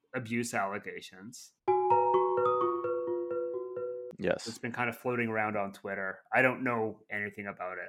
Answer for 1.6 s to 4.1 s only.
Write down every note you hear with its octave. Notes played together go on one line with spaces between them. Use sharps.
F#4 G#5
B4 A#5
F#4 C#6
B4
D#6
F4 C#6
B4
F4
B4
F#4
B4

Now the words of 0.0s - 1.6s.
abuse allegations.